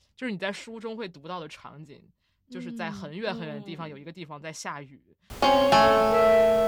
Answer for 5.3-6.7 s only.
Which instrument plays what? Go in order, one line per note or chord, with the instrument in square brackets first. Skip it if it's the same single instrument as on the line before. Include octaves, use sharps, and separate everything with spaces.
[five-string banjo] C4 C#4 [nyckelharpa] C#5
[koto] A3 [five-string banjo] G#5
[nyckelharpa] A#4 E5